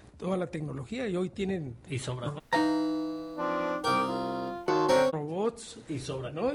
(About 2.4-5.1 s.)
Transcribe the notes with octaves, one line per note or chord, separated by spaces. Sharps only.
E3 D#4 F5 A#5
F3 C4 D4
C2 A#4 G5 D6
F4
D#2 F#4 C#5 A5 C6
D3 C4 C#4 G5 A#5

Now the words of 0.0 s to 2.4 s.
toda la tecnología y hoy tienen Y sobra gente.